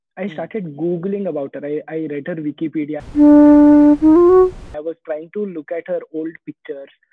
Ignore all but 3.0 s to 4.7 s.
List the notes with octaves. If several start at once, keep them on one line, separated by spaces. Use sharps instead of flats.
D4
D#4
F4
F#4